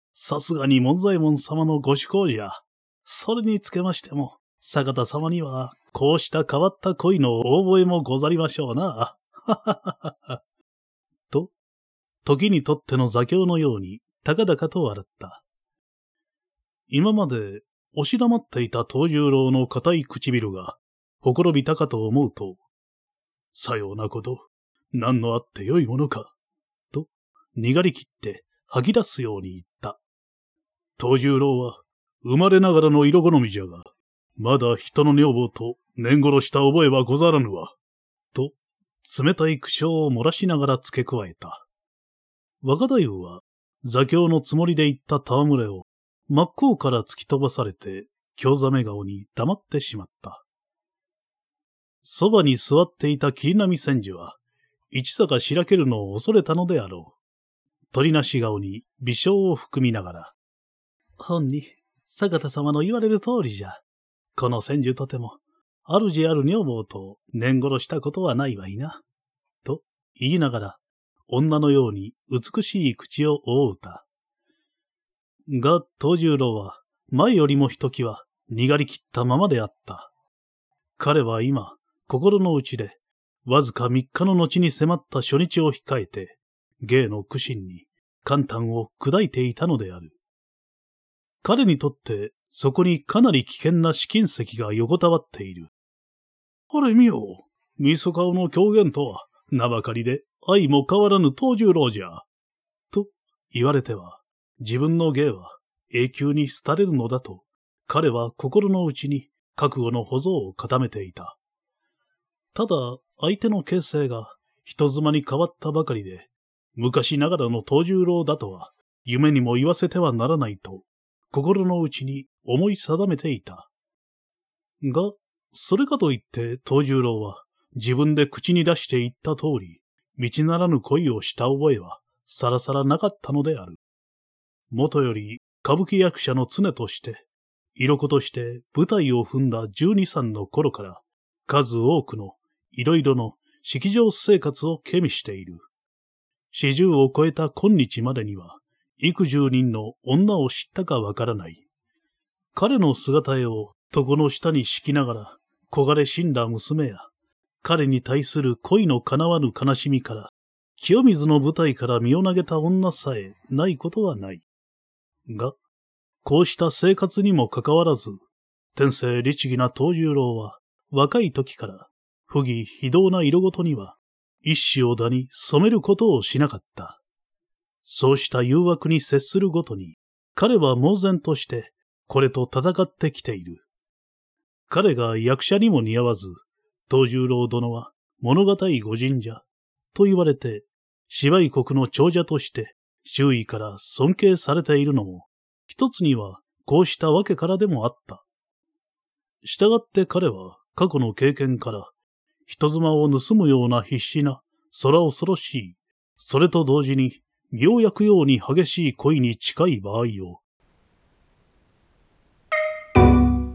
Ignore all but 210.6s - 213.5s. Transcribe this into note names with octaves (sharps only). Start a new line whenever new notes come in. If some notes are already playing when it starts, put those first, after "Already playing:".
D#5 C7
C#2 G2 B3 F#4 D6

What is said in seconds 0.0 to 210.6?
さすがに門左衛門様のご趣向じゃ。それにつけましても、坂田様には、こうした変わった恋の大覚えもござりましょうな。はははは。と、時にとっての座興のように、高々と笑った。今まで、押し黙っていた東十郎の固い唇が、ほころびたかと思うと、さようなこと、何のあってよいものか、と、にがり切って吐き出すように言った。東十郎は、生まれながらの色好みじゃが、まだ人の女房と年殺した覚えはござらぬわ。と、冷たい苦笑を漏らしながら付け加えた。若太夫は、座興のつもりで言った戯れを、真っ向から突き飛ばされて、京ざめ顔に黙ってしまった。そばに座っていた霧波千住は、一坂しらけるのを恐れたのであろう。鳥なし顔に微笑を含みながら、本に、坂田様の言われる通りじゃ。この千住とても、主ある女房と年頃したことはないわいな。と言いながら、女のように美しい口を覆うた。が、東十郎は、前よりもひときわ、にがりきったままであった。彼は今、心の内で、わずか三日の後に迫った初日を控えて、芸の苦心に、簡単を砕いていたのである。彼にとって、そこにかなり危険な試金石が横たわっている。あれ見よ、みそ顔の狂言とは、名ばかりで愛も変わらぬ東十郎じゃ。と言われては、自分の芸は永久に廃れるのだと、彼は心の内に覚悟の保存を固めていた。ただ、相手の形勢が人妻に変わったばかりで、昔ながらの東十郎だとは、夢にも言わせてはならないと、心の内に思い定めていた。が、それかといって東十郎は自分で口に出して言った通り、道ならぬ恋をした覚えはさらさらなかったのである。もとより歌舞伎役者の常として、色子として舞台を踏んだ十二三の頃から、数多くのいろいろの式場生活をけみしている。四十を超えた今日までには、幾十人の女を知ったかわからない。彼の姿絵を床の下に敷きながら、焦がれ死んだ娘や、彼に対する恋の叶わぬ悲しみから、清水の舞台から身を投げた女さえないことはない。が、こうした生活にもかかわらず、天性律儀な東十郎は、若い時から、不義非道な色ごとには、一子をだに染めることをしなかった。そうした誘惑に接するごとに、彼は猛然として、これと戦ってきている。彼が役者にも似合わず、東十郎殿は物語御神者と言われて、芝居国の長者として周囲から尊敬されているのも、一つにはこうしたわけからでもあった。従って彼は過去の経験から、人妻を盗むような必死な、空恐ろしい、それと同時に、身を焼くように激しい恋に近い場合を、